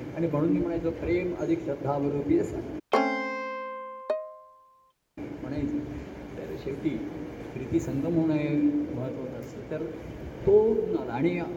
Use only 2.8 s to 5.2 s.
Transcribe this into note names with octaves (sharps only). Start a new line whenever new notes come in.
A3 C4 C#4 C5
D#5